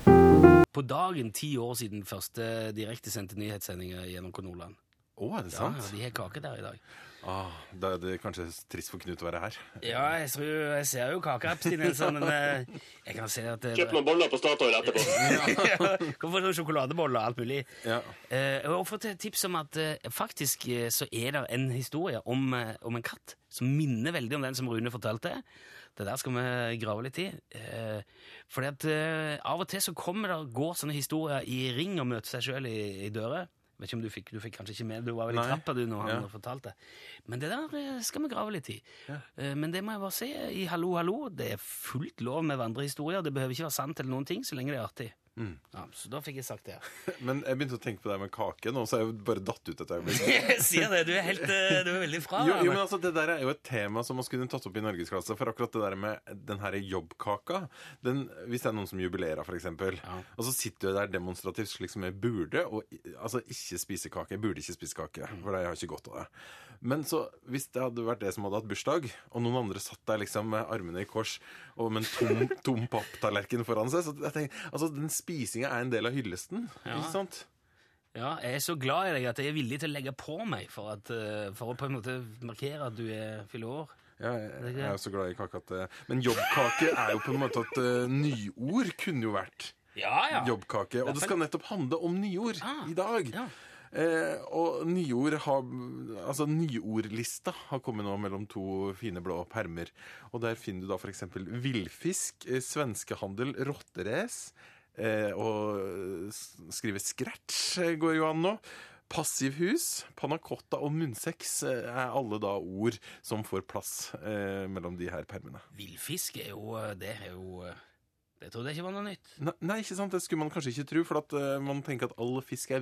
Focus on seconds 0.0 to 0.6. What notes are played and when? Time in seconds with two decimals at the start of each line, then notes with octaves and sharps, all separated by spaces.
0.07 F2 G4
0.31 D#3
0.43 F4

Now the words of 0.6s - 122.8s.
På dagen ti år siden første direktesendte nyhetssendinger gjennom Konoland. Å, Å, er det sant? Ja, sant? de har kake der i dag. Ah, da er det kanskje trist for Knut å være her. Ja, jeg, tror, jeg ser jo kakeabstinenser, men eh, jeg kan se at det, Kjøp noen boller på Statoil etterpå. ja, Hvorfor sånn sjokoladeboller og alt mulig? Ja. Eh, og fått et tips om at eh, faktisk så er det en historie om, om en katt som minner veldig om den som Rune fortalte. Det der skal vi grave litt i. Eh, fordi at av og til så kommer det og går sånne historier i ring og møter seg sjøl i, i døra. Vet ikke om Du fikk du fikk kanskje ikke med, du var vel i Nei. trappa du når han Ja. fortalte. Men det der eh, skal vi grave litt i. Eh, Men det må jeg bare si, i Hallo, hallo, det er fullt lov med vandrehistorier. Det behøver ikke være sant eller noen ting, så lenge det er artig. Mm. Ja, så da fikk jeg sagt det. Men jeg begynte å tenke på det med kake nå, så jeg bare datt ut et øyeblikk. Sier det, du er helt eh, Du er veldig fra Jo, jo, men altså, Det der er jo et tema som man skulle tatt opp i norgesklasse. For akkurat det der med den her jobbkaka den, Hvis det er noen som jubilerer, f.eks., og så sitter du der demonstrativt slik som jeg burde, og altså ikke spise kake. Jeg burde ikke spise kake, for jeg har ikke godt av det. Men så, hvis det hadde vært det som hadde hatt bursdag, og noen andre satt der liksom med armene i kors og med en tom, tom papptallerken foran seg så jeg tenker, altså Den spisinga er en del av hyllesten, ikke sant? Ja, jeg er så glad i deg at jeg er villig til å legge på meg for, at, eh, for å på en måte markere at du er fyller år. Ja, jeg, jeg er så glad i kake at eh, Men jobbkake er jo på en måte et uh, nyord, kunne jo vært. Ja, ja. Jobbkake. Og det skal nettopp handle om nyord Ah, i dag. ja. Eh, og nyord har Altså, nyordlista har kommet nå mellom to fine blå permer. Og der finner du da f.eks. villfisk, eh, svenskehandel, rotterace. Eh, og eh, skrive scratch eh, går jo an nå. Passivhus, panna cotta og munnsex eh, er alle da ord som får plass eh, mellom de her permene. Villfisk er jo eh, Det er jo eh, Det trodde jeg ikke var noe nytt. Nei, nei, ikke sant? Det skulle man kanskje ikke tro, for at eh, man tenker at all fisk er